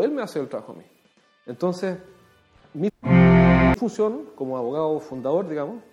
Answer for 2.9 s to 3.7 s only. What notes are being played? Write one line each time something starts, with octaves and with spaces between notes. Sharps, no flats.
C2 C3 F3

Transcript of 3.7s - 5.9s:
función como abogado fundador, digamos,